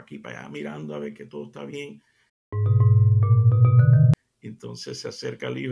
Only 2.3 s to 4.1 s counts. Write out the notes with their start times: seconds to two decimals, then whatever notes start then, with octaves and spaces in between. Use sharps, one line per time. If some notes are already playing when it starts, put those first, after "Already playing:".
2.53 G#2
2.66 B2
2.80 G#2
3.23 A#2
3.51 B2
3.65 B2
3.79 D3
3.93 D#3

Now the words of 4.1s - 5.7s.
Entonces se acerca al hijo